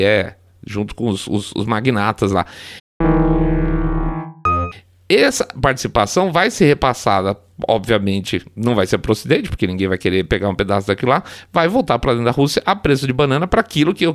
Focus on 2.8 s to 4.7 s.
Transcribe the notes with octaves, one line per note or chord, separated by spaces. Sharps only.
D1 D#3 E3
F2 D#6